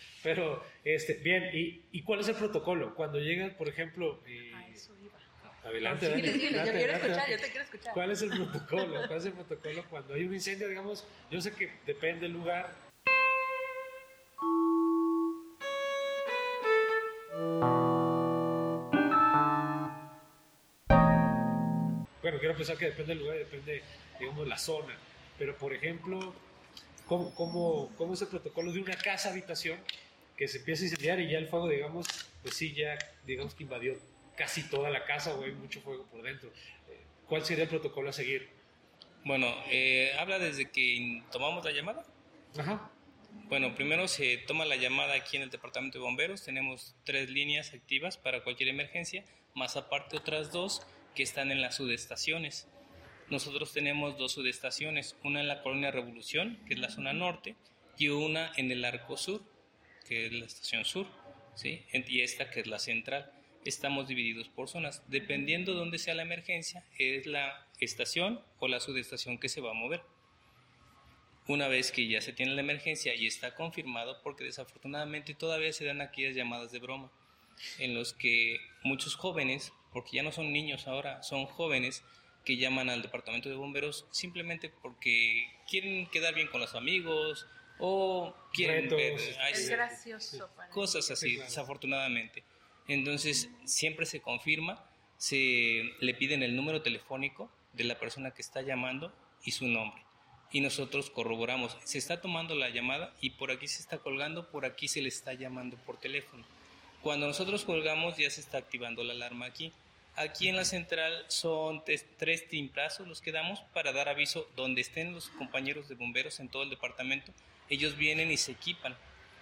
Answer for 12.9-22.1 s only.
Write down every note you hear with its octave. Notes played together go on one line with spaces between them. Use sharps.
C5
E4 A5 C#6
C#5
B4
A4
E3 D5
B2
D4 D#4 G4 G#5
A5 E6
D3
B2 E3 A3 C4 C#5 D#5 G5 A#5